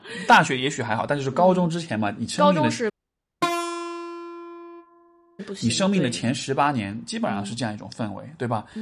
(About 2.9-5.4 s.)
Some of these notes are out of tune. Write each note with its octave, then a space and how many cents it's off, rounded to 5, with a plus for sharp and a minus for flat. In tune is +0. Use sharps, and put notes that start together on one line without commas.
F4 -35